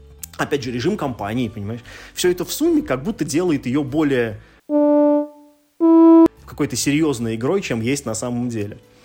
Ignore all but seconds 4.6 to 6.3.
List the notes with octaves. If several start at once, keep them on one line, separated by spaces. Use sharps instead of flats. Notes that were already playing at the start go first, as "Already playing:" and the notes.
D4
E4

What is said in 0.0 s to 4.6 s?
опять же, режим компании, понимаешь? Все это в сумме как будто делает ее более